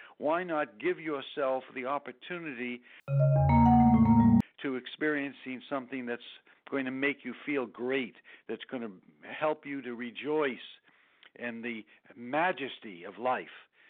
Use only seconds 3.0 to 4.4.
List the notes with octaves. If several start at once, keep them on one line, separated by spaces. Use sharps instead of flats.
C#3
D#5
E2
A#3
F#5
A3
A2
A#3
G3